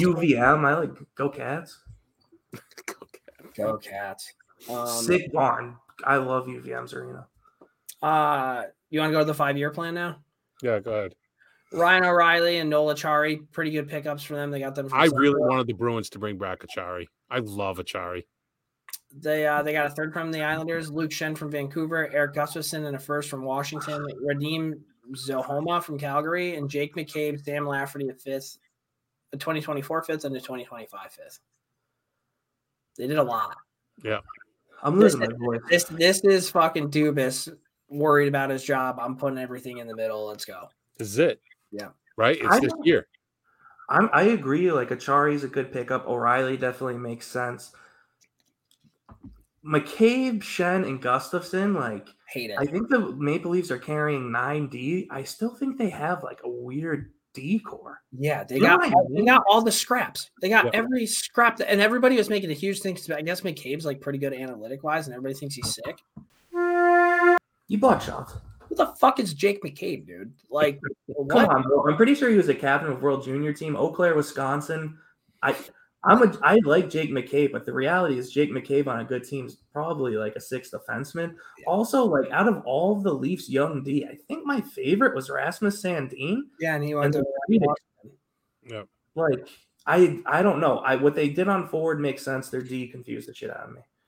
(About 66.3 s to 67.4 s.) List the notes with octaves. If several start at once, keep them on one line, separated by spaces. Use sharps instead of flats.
F4